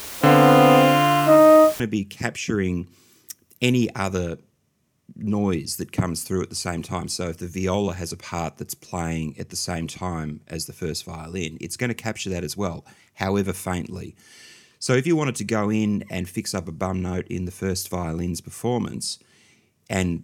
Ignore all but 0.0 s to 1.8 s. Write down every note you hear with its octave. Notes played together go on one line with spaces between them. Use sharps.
D3 B3 C4 F4
D#4 D#5